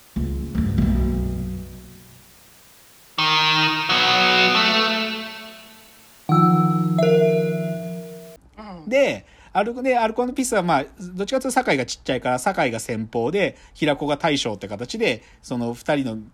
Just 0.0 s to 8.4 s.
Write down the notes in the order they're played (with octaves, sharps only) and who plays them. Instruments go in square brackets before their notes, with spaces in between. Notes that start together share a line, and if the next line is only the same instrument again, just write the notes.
[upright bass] C#2
D2 G2
B1 F#2
[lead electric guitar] D#3
F#3 B3
A3
[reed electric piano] D#3 F3 [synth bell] F#5 E6
[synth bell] A#4 E5